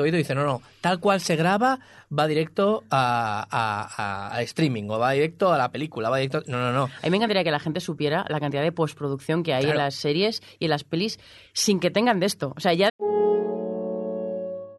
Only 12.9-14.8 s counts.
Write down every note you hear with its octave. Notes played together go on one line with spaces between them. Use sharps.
G#2 F#3 A3 G#4
C#5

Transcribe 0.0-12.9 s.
he oído dice, no, no, tal cual se graba va directo a, a- a- streaming o va directo a la película, va directo... No, no, no. A mí me encantaría que la gente supiera la cantidad de postproducción que hay Claro. en las series y en las pelis sin que tengan de esto. O sea, ya